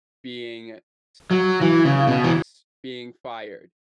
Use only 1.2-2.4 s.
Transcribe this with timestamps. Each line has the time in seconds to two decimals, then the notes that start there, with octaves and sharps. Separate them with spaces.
1.31 F#3
1.61 E3
1.85 C#3
2.07 B2
2.24 E3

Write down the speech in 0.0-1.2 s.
being